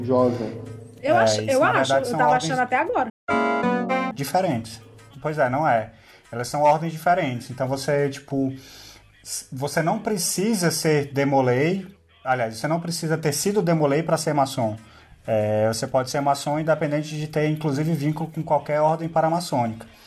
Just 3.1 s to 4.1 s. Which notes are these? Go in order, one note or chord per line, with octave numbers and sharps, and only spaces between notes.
G#3 A#3 C#4 E4 D5 F5
F#3 A#3 B3
C4